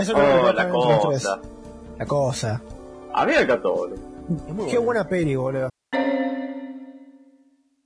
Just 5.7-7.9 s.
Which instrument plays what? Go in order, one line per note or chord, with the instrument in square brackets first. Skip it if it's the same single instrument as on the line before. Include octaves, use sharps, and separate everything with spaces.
[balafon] C4 C#4 C5 C#5 D#5 F5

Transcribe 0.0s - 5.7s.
eso que oh, la entre los tres. cosa. La cosa. A mí me encantó, boludo. Es Qué bueno. buena peli, boludo.